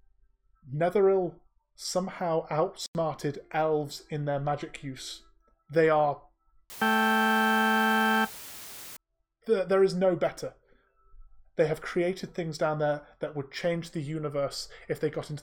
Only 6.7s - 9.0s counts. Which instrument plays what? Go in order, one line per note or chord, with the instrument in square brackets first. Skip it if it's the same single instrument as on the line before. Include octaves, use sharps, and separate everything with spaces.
[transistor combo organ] A3 G5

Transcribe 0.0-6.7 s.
Netheril somehow outsmarted elves in their magic use. They are.